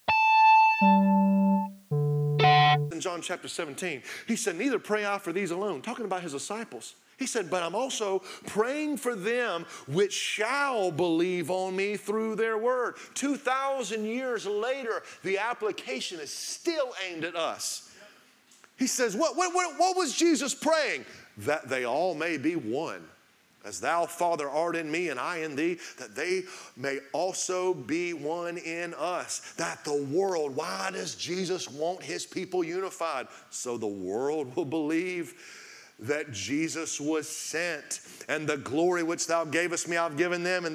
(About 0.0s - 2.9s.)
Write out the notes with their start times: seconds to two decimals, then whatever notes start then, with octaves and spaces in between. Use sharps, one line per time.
0.10 A5
0.81 G3
1.91 D3
2.40 A4 F#5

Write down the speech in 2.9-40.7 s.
in John chapter 17. He said, Neither pray I for these alone, talking about his disciples. He said, But I'm also praying for them which shall believe on me through their word. 2,000 years later, the application is still aimed at us. He says, What, what, what, was Jesus praying? That they all may be one. As thou, Father, art in me and I in thee, that they may also be one in us. That the world, why does Jesus want his people unified? So the world will believe that Jesus was sent, and the glory which thou gavest me, I've given them, and